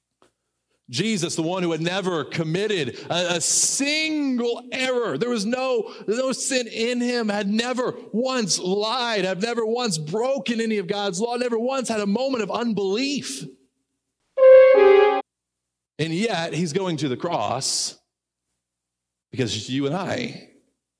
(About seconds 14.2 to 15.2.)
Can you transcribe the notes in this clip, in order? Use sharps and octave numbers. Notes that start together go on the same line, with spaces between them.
C5 C#5
C#4 G4 G#4